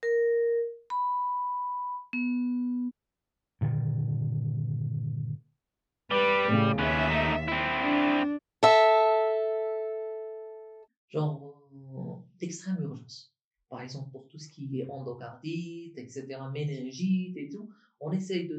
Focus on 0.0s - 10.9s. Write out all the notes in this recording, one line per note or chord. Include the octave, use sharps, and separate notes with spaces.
A#4
B5
B3
G2 A#2 D3 D#3
G3 B4
A2 C#3
D#2 C#4 B4 E5
A3 D#4
C4 E4
D4
A4 E5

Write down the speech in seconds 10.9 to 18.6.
genre euh, d'extrême urgence. Par exemple, pour tout ce qui est endocardite, etc., méningite et tout, on essaye de